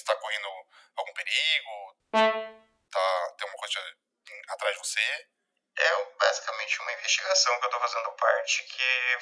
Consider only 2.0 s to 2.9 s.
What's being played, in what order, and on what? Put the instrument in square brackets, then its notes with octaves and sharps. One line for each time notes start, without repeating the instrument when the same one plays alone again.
[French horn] A3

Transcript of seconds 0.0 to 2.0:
Você tá correndo algum perigo?